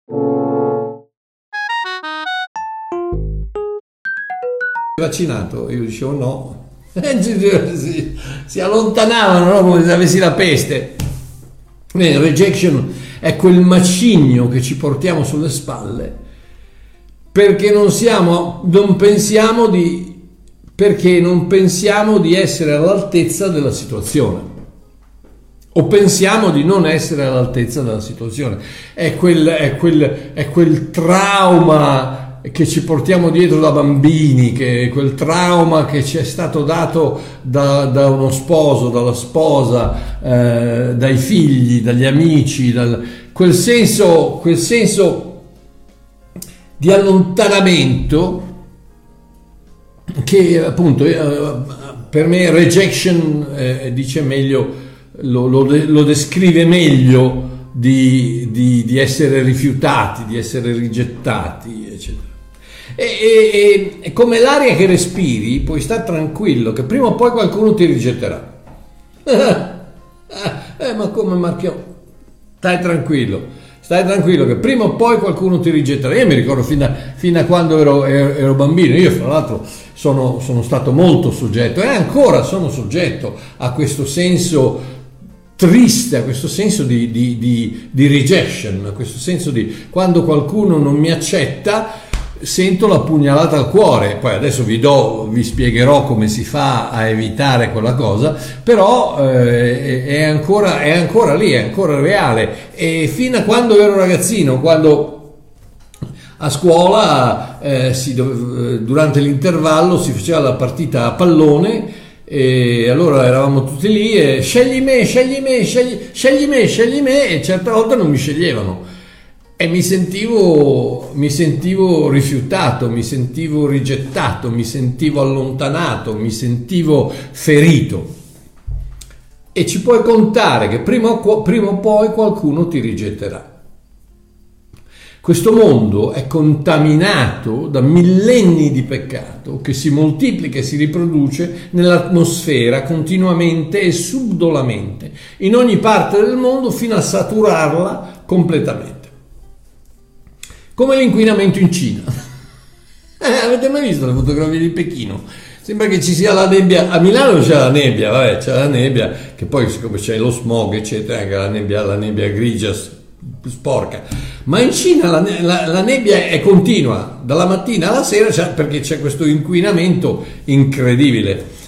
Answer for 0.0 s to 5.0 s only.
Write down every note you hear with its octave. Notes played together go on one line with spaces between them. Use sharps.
A#2 C#3 B3 C#4 F4 A4
G#5
A#5
F#4
D#4
F#5
A5
F4
G#1
G#4
G6
G#6
F#5
B4
F#6
A#5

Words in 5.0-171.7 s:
vaccinato? Io dicevo no. si, si allontanavano no? come se avessi la peste. Bene, rejection è quel macigno che ci portiamo sulle spalle perché non, siamo, non pensiamo di perché non pensiamo di essere all'altezza della situazione o pensiamo di non essere all'altezza della situazione. È quel, è quel, è quel trauma che ci portiamo dietro da bambini, che quel trauma che ci è stato dato da, da uno sposo, dalla sposa, eh, dai figli, dagli amici, dal, quel, senso, quel senso di allontanamento che appunto eh, per me rejection eh, dice meglio, lo, lo, lo, descrive meglio di, di, di, essere rifiutati, di essere rigettati, eccetera. E, e, e, come l'aria che respiri, puoi stare tranquillo che prima o poi qualcuno ti rigetterà. eh, ma come Marchio? Stai tranquillo stai tranquillo che prima o poi qualcuno ti rigetterà. Io mi ricordo fino a, fino a quando ero, ero, ero, bambino, io fra l'altro sono, sono, stato molto soggetto e ancora sono soggetto a questo senso triste, a questo senso di, di, di, di rejection, a questo senso di quando qualcuno non mi accetta sento la pugnalata al cuore. Poi adesso vi, do, vi spiegherò come si fa a evitare quella cosa, però eh, è, ancora, è ancora lì, è ancora reale. E fino a quando ero ragazzino, quando a scuola eh, si, durante l'intervallo si faceva la partita a pallone e allora eravamo tutti lì e scegli me, scegli me, scegli, scegli me, scegli me e certe volte non mi sceglievano e mi sentivo, mi sentivo rifiutato, mi sentivo rigettato, mi sentivo allontanato, mi sentivo ferito. E ci puoi contare che prima o, prima o poi qualcuno ti rigetterà. Questo mondo è contaminato da millenni di peccato che si moltiplica e si riproduce nell'atmosfera continuamente e subdolamente, in ogni parte del mondo fino a saturarla completamente come l'inquinamento in Cina. Eh, avete mai visto le fotografie di Pechino? Sembra che ci sia la nebbia, a Milano c'è la nebbia, vabbè, c'è la nebbia, che poi siccome c'è lo smog, eccetera, anche la nebbia, la nebbia grigia, sporca. Ma in Cina la, la, la, nebbia è continua, dalla mattina alla sera, cioè, perché c'è questo inquinamento incredibile.